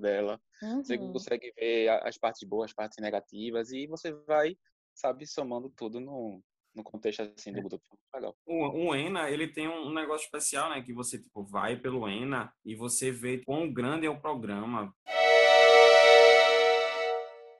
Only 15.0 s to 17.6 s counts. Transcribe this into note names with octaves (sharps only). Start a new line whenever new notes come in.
A#4 D5 E5 F#5 E6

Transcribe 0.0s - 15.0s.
dela. Uhum. Você consegue ver as partes boas, as partes negativas e você vai, sabe, somando tudo no, no contexto assim do é. grupo. Legal. O, o ENA, ele tem um negócio especial, né? Que você, tipo, vai pelo ENA e você vê quão grande é o programa.